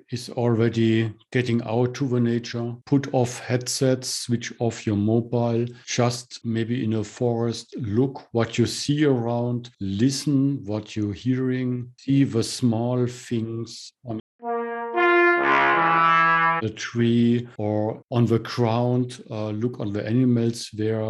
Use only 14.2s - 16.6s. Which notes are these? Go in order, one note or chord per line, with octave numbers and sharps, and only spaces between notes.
A#3
F4
C#2
E3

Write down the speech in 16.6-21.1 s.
a tree or on the ground, uh, look on the animals there,